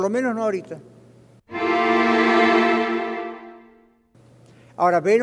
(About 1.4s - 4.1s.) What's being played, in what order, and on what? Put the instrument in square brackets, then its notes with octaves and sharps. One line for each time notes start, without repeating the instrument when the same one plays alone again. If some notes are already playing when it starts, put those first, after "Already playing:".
[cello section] A#3 E4 F4 G4 A4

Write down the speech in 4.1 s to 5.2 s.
Ahora, ven